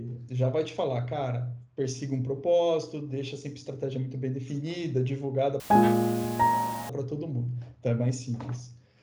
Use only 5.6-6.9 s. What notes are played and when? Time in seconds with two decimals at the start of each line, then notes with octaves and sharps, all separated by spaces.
5.70 A#2 G#3 G#5
6.39 A#5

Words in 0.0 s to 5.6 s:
já vai te falar, cara, persiga um propósito, deixa sempre estratégia muito bem definida, divulgada